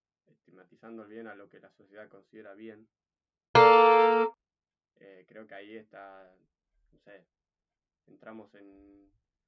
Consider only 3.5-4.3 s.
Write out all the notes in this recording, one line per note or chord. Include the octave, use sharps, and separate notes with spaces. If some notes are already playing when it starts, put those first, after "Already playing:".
A#3 A4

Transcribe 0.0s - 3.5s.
estigmatizando el bien a lo que la sociedad considera bien,